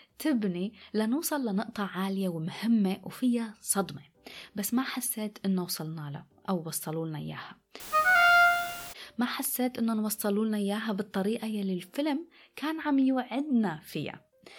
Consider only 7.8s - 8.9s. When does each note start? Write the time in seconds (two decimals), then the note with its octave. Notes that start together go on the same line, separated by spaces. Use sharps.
7.93 D#5
8.05 F#5
8.15 F5